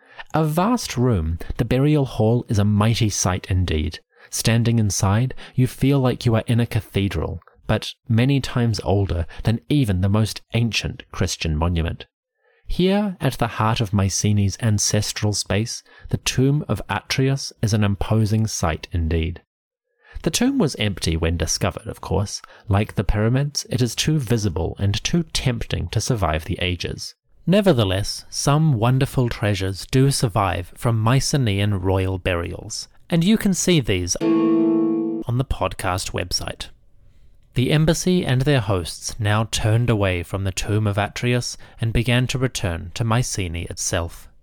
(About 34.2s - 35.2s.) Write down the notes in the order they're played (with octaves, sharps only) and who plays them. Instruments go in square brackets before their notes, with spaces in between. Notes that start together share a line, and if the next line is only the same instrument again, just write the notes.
[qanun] E3 A3 A#3